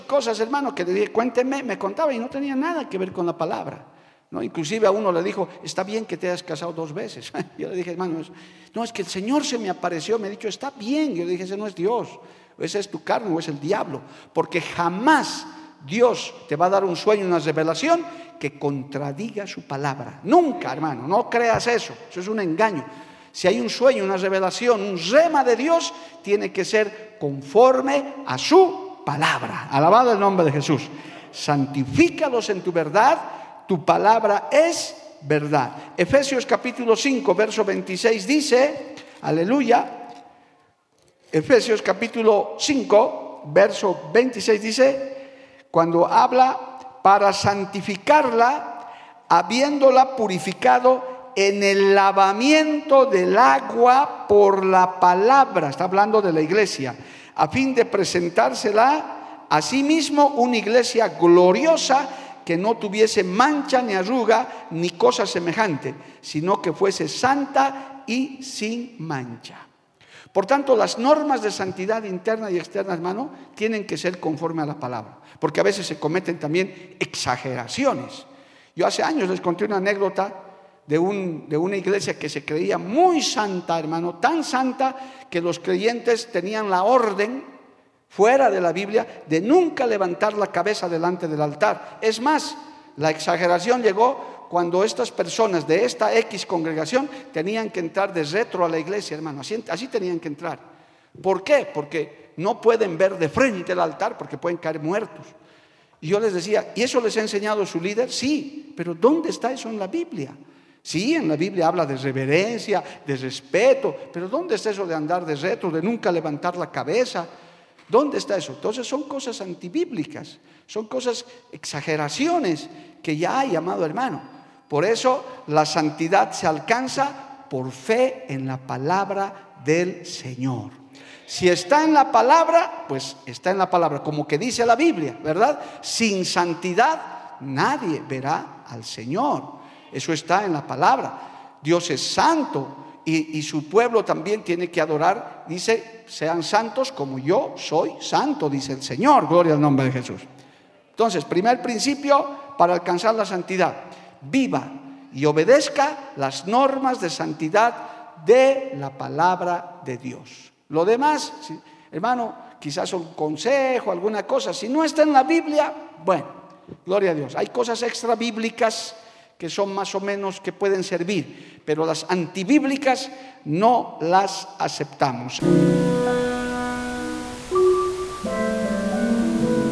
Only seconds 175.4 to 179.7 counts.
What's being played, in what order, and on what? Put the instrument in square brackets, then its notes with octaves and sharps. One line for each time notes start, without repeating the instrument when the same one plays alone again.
[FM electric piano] D3 F3 C#4 [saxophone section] B3 [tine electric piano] D#4
[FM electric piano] F#5
[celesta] F#4 D6
[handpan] G3 A3 C5 E5
G3 G#3 D5
A#3 F#5
A3 E4
C#3 E3 B4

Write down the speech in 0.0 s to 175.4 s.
y cosas, hermano, que le dije, me contaba y no tenía nada que ver con la palabra. Inclusive a uno le dijo, está bien que te hayas casado dos veces. Yo le dije, hermano, no, es que el Señor se me apareció, me ha dicho, está bien. Yo le dije, ese no es Dios, ese es tu carne o es el diablo. Porque jamás Dios te va a dar un sueño, una revelación que contradiga su palabra. Nunca, hermano, no creas eso, eso es un engaño. Si hay un sueño, una revelación, un rema de Dios, tiene que ser conforme a su palabra. Alabado el nombre de Jesús. Santifícalos en tu verdad tu palabra es verdad. Efesios capítulo 5, verso 26 dice, aleluya, Efesios capítulo 5, verso 26 dice, cuando habla para santificarla, habiéndola purificado en el lavamiento del agua por la palabra, está hablando de la iglesia, a fin de presentársela a sí mismo una iglesia gloriosa que no tuviese mancha ni arruga ni cosa semejante, sino que fuese santa y sin mancha. Por tanto, las normas de santidad interna y externa, hermano, tienen que ser conforme a la palabra, porque a veces se cometen también exageraciones. Yo hace años les conté una anécdota de, un, de una iglesia que se creía muy santa, hermano, tan santa que los creyentes tenían la orden fuera de la Biblia, de nunca levantar la cabeza delante del altar. Es más, la exageración llegó cuando estas personas de esta X congregación tenían que entrar de retro a la iglesia, hermano. Así, tenían que entrar. ¿Por qué? Porque no pueden ver de frente el altar porque pueden caer muertos. Y yo les decía, ¿y eso les ha enseñado su líder? Sí, pero ¿dónde está eso en la Biblia? Sí, en la Biblia habla de reverencia, de respeto, pero ¿dónde está eso de andar de retro, de nunca levantar la cabeza? ¿Dónde está eso? Entonces son cosas antibíblicas, son cosas, exageraciones que ya hay, amado hermano. Por eso la santidad se alcanza por fe en la palabra del Señor. Si está en la palabra, pues está en la palabra, como que dice la Biblia, ¿verdad? Sin santidad nadie verá al Señor. Eso está en la palabra. Dios es santo, y, su pueblo también tiene que adorar, dice, sean santos como yo soy santo, dice el Señor, gloria al nombre de Jesús. Entonces, primer principio para alcanzar la santidad, viva y obedezca las normas de santidad de la palabra de Dios. Lo demás, hermano, quizás un consejo, alguna cosa, si no está en la Biblia, bueno, gloria a Dios. Hay cosas extra bíblicas que son más o menos que pueden servir, pero las antibíblicas no las aceptamos.